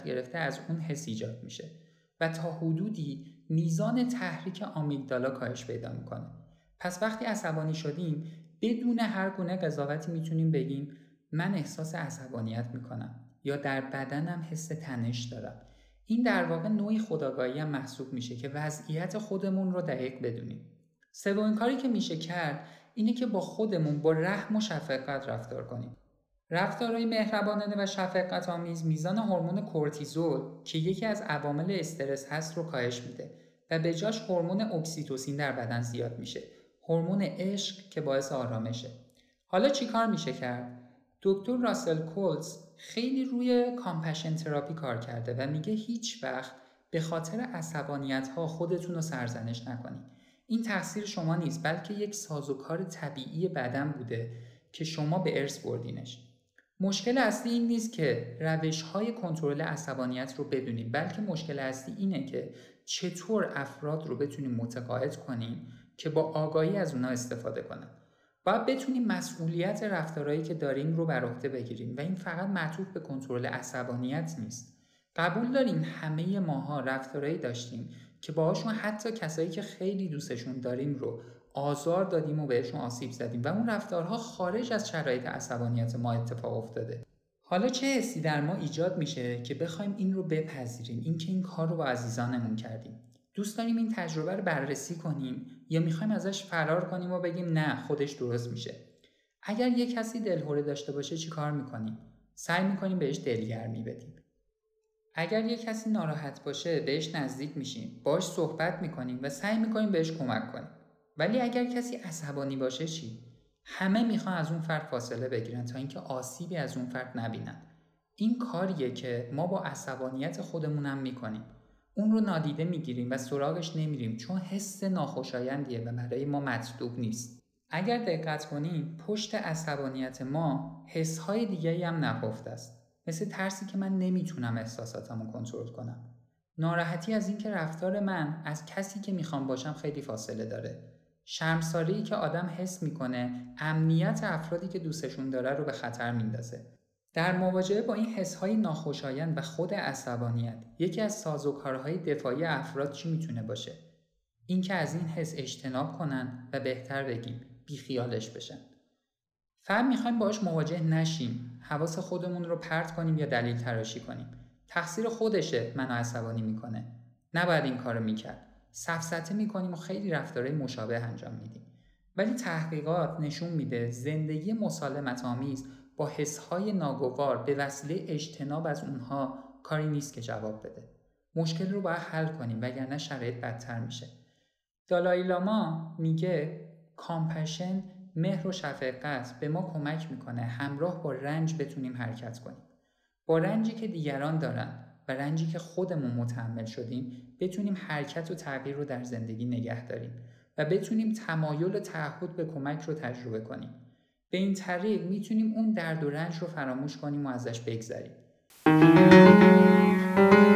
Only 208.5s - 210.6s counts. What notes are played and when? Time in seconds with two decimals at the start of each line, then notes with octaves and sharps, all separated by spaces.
208.66 D#3
208.82 E3
208.96 F#3
209.11 F#3
209.26 G#3
209.41 F#3
210.17 G3
210.32 G#3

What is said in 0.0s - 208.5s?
گرفته از اون حس ایجاد میشه و تا حدودی میزان تحریک آمیگدالا کاهش پیدا می‌کنه. پس وقتی عصبانی شدیم بدون هر گونه قضاوتی می‌تونیم بگیم من احساس عصبانیت می‌کنم یا در بدنم حس تنش دارم. این در واقع نوعی خداگاهی هم محسوب میشه که وضعیت خودمون رو دقیق بدونیم. سومین کاری که میشه کرد اینه که با خودمون با رحم و شفقت رفتار کنیم. رفتارهای مهربانانه و شفقت آمیز میزان هورمون کورتیزول که یکی از عوامل استرس هست رو کاهش میده و به جاش هورمون اکسیتوسین در بدن زیاد میشه. هورمون عشق که باعث آرامشه. حالا چیکار میشه کرد؟ دکتر راسل کولز خیلی روی compassion therapy کار کرده و میگه هیچ وقت به خاطر عصبانیت ها خودتون رو سرزنش نکنید. این تقصیر شما نیست بلکه یک سازوکار طبیعی بدن بوده که شما به ارث بردینش. مشکل اصلی این نیست که روش های کنترل عصبانیت رو بدونیم بلکه مشکل اصلی اینه که چطور افراد رو بتونیم متقاعد کنیم که با آگاهی از اونا استفاده کنن. باید بتونیم مسئولیت رفتارهایی که داریم رو بر عهده بگیریم و این فقط معطوف به کنترل عصبانیت نیست. قبول داریم همه ماها رفتارهایی داشتیم که باهاشون حتی کسایی که خیلی دوستشون داریم رو آزار دادیم و بهشون آسیب زدیم و اون رفتارها خارج از شرایط عصبانیت ما اتفاق افتاده. حالا چه حسی در ما ایجاد میشه که بخوایم این رو بپذیریم؟ اینکه این کار رو با عزیزانمون کردیم. دوست داریم این تجربه رو بررسی کنیم. یا می‌خوایم ازش فرار کنیم و بگیم نه خودش درست میشه. اگر یه کسی دلهوره داشته باشه چی کار می‌کنیم؟ سعی می‌کنیم بهش دلگرمی بدیم. اگر یه کسی ناراحت باشه بهش نزدیک میشیم. باش صحبت می‌کنیم و سعی می‌کنیم بهش کمک کنیم. ولی اگر کسی عصبانی باشه چی؟ همه می‌خوان از اون فرد فاصله بگیرن تا اینکه آسیبی از اون فرد نبینن. این کاریه که ما با عصبانیت خودمونم می‌کنیم. اون رو نادیده می‌گیریم و سراغش نمیریم چون حس ناخوشایندیه و برای ما مطلوب نیست. اگر دقت کنیم پشت عصبانیت ما حسهای دیگری هم نهفته است. مثل ترسی که من نمی‌تونم احساساتمو کنترل کنم. ناراحتی از اینکه رفتار من از کسی که می‌خوام باشم خیلی فاصله داره. شرمساری که آدم حس می‌کنه امنیت افرادی که دوستشون داره رو به خطر میندازه. در مواجهه با این حسهای ناخوشایند و خود عصبانیت یکی از سازوکارهای دفاعی افراد چی می‌تونه باشه؟ اینکه از این حس اجتناب کنن و بهتر بگیم بیخیالش بشن. فهم می‌خوایم باش مواجه نشیم. حواس خودمون رو پرت کنیم یا دلیل تراشی کنیم. تقصیر خودشه منو عصبانی می‌کنه. نباید این کارو می‌کرد. سفسته می‌کنیم و خیلی رفتارهای مشابه انجام میدیم. ولی تحقیقات نشون میده زندگی مسالمت آمیز با حسهای ناگوار به وسیله اجتناب از اونها کاری نیست که جواب بده. مشکل رو باید حل کنیم وگرنه شرایط بدتر میشه. دالای لاما میگه کامپشن مهر و شفقت به ما کمک می‌کنه همراه با رنج بتونیم حرکت کنیم. با رنجی که دیگران دارن و رنجی که خودمون متحمل شدیم بتونیم حرکت و تغییر رو در زندگی نگه داریم و بتونیم تمایل و تعهد به کمک رو تجربه کنیم. به این طریق می‌تونیم اون درد و رنج رو فراموش کنیم و ازش بگذریم.